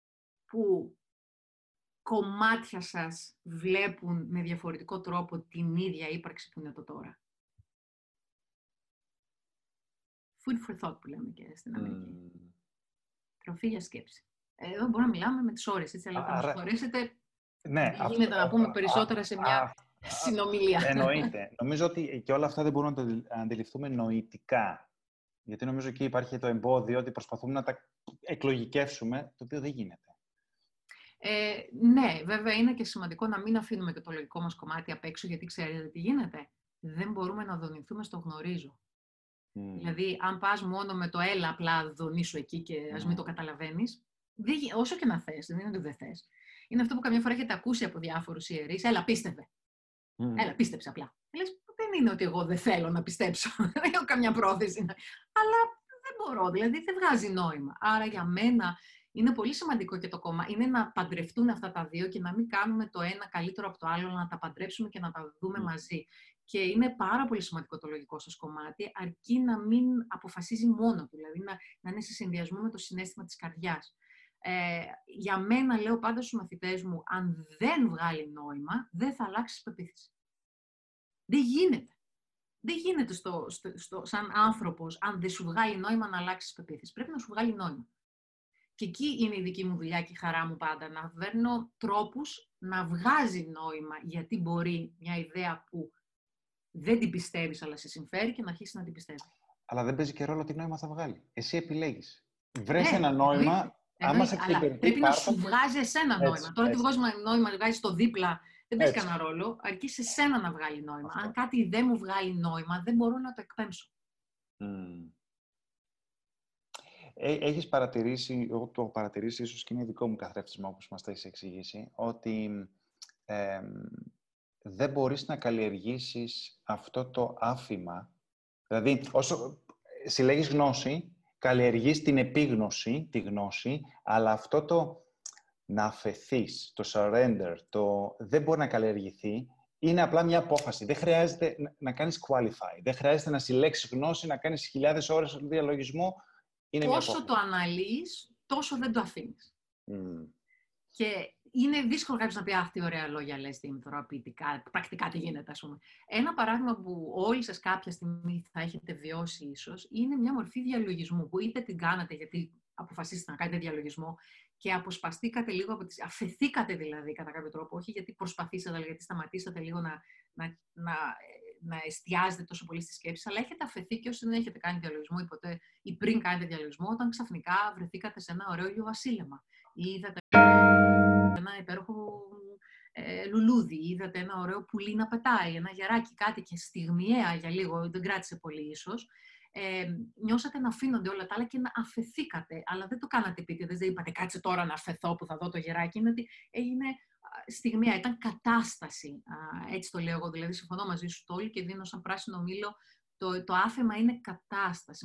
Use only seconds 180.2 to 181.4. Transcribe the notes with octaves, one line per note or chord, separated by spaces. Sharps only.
G2 G#3 D#4 A#4 F5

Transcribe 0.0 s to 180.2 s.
που κομμάτια σας βλέπουν με διαφορετικό τρόπο την ίδια ύπαρξη που είναι το τώρα. Food for thought που λέμε και στην Αμερική. Mm. Τροφή για σκέψη. Εδώ μπορούμε να μιλάμε με τις ώρες, έτσι, αλλά θα μας χωρίσετε. Ναι, δεν γίνεται να πούμε περισσότερα σε μια συνομιλία. Εννοείται. νομίζω ότι και όλα αυτά δεν μπορούμε να τα αντιληφθούμε νοητικά. Γιατί νομίζω εκεί υπάρχει το εμπόδιο ότι προσπαθούμε να τα εκλογικεύσουμε, το οποίο δεν γίνεται. Ε, ναι, βέβαια είναι και σημαντικό να μην αφήνουμε και το λογικό μας κομμάτι απ' έξω, γιατί ξέρετε τι γίνεται. Δεν μπορούμε να δονηθούμε στο γνωρίζω. Mm. Δηλαδή, αν πας μόνο με το έλα απλά δονήσου εκεί και ας μην το καταλαβαίνεις, όσο και να θες, δεν είναι ότι δεν θες. Είναι αυτό που καμιά φορά έχετε ακούσει από διάφορους ιερείς. Έλα, πίστευε. Mm. Έλα, πίστεψε απλά. Λες, δεν είναι ότι εγώ δεν θέλω να πιστέψω. δεν έχω καμιά πρόθεση. Αλλά δεν μπορώ, δηλαδή δεν βγάζει νόημα. Άρα για μένα είναι πολύ σημαντικό και το κόμμα είναι να παντρευτούν αυτά τα δύο και να μην κάνουμε το ένα καλύτερο από το άλλο, να τα παντρέψουμε και να τα δούμε μαζί. Και είναι πάρα πολύ σημαντικό το λογικό σας κομμάτι, αρκεί να μην αποφασίζει μόνο του, δηλαδή να, να είναι σε συνδυασμό με το συνέστημα της καρδιάς. Ε, για μένα, λέω πάντα στους μαθητές μου, αν δεν βγάλει νόημα, δεν θα αλλάξει πεποίθηση. Δεν γίνεται. Δεν γίνεται στο, στο, σαν άνθρωπος, αν δεν σου βγάλει νόημα να αλλάξεις πεποίθηση. Πρέπει να σου βγάλει νόημα. Και εκεί είναι η δική μου δουλειά και η χαρά μου πάντα, να βέρνω τρόπους να βγάζει νόημα, γιατί μπορεί μια ιδέα που δεν την πιστεύεις, αλλά σε συμφέρει και να αρχίσεις να την πιστεύεις. Αλλά δεν παίζει και ρόλο τι νόημα θα βγάλει. Εσύ επιλέγεις. Βρες ναι, ένα νόημα Άμα σε πρέπει να σου βγάζει εσένα νόημα. Έτσι, Τώρα τι βγάζει νόημα, βγάζει το δίπλα, δεν παίζει κανένα ρόλο. Αρκεί σε σένα να βγάλει νόημα. Αυτό. Αν κάτι δεν μου βγάλει νόημα, δεν μπορώ να το εκπέμψω. Mm. Έχεις παρατηρήσει, εγώ το έχω παρατηρήσει, ίσως και είναι δικό μου καθρέφτισμα όπως μας το έχεις εξηγήσει, ότι ε, δεν μπορείς να καλλιεργήσεις αυτό το άφημα. Δηλαδή, όσο συλλέγεις γνώση, καλλιεργείς την επίγνωση, τη γνώση, αλλά αυτό το να αφαιθείς, το surrender, το δεν μπορεί να καλλιεργηθεί, είναι απλά μια απόφαση. Δεν χρειάζεται να κάνεις qualify. Δεν χρειάζεται να συλλέξεις γνώση, να κάνεις χιλιάδες ώρες διαλογισμό. Είναι Όσο το αναλύεις, τόσο δεν το αφήνεις. Και είναι δύσκολο κάποιος να πει Αχ, τι ωραία λόγια λες, Δήμητρο, ποιητικά, πρακτικά τι γίνεται, ας πούμε. Ένα παράδειγμα που όλοι σας κάποια στιγμή θα έχετε βιώσει, ίσως, είναι μια μορφή διαλογισμού που είτε την κάνατε γιατί αποφασίσετε να κάνετε διαλογισμό και αποσπαστήκατε λίγο από τις... αφαιθήκατε δηλαδή κατά κάποιο τρόπο, όχι γιατί προσπαθήσατε, αλλά γιατί σταματήσατε λίγο να, να, να, να εστιάζετε τόσο πολύ στη σκέψη, αλλά έχετε αφαιθεί και όσοι δεν έχετε κάνει διαλογισμό ή ποτέ ή πριν κάνετε διαλογισμό, όταν ξαφνικά βρεθήκατε σε ένα ωραίο ηλιοβασίλεμα ή είδατε